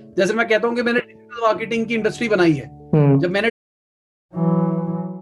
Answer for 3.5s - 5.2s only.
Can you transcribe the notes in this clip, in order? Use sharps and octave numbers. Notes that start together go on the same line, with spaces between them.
E3 F#3